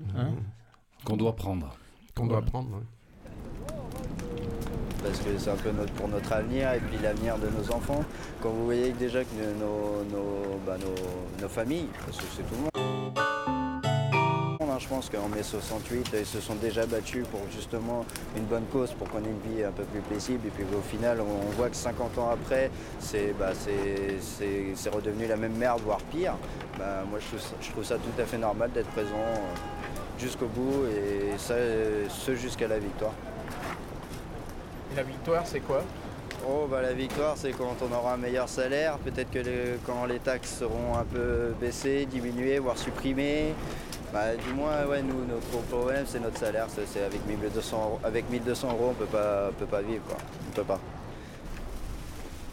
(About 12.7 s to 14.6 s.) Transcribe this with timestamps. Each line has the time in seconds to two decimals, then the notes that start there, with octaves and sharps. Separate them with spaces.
12.75 G#2 C3 A5
13.16 D4 A4 C#5 D#6 F#6
13.47 D2 C4 A5
13.84 A2 C#3 A4 E5 F#5
14.12 E3 G3 A#5 D7 D#7